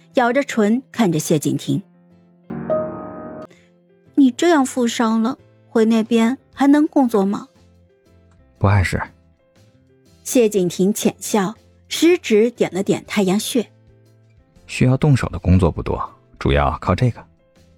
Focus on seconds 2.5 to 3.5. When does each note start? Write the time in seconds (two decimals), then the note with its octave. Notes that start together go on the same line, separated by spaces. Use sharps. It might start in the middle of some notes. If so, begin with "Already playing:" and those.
Already playing: D#2 D3 F#3 A#3 D#4
2.70 D#5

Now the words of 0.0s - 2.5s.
咬着唇看着谢景亭